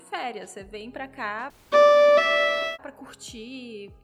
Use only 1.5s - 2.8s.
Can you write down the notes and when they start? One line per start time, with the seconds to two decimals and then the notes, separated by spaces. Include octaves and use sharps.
1.72 D5
2.17 E5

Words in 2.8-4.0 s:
pra curtir,